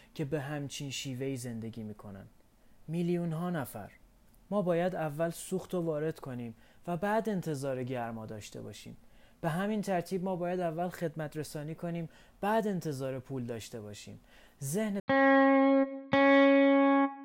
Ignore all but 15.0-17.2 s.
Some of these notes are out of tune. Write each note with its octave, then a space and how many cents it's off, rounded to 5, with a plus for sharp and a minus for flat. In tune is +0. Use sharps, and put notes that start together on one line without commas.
C#4 -35
C#4 -5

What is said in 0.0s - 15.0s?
که به همچین شیوهی زندگی می‌کنن؟ میلیون ها نفر. ما باید اول سوخت و وارد کنیم و بعد انتظار گرما داشته باشیم. به همین ترتیب ما باید اول خدمت رسانی کنیم بعد انتظار پول داشته باشیم. ذهن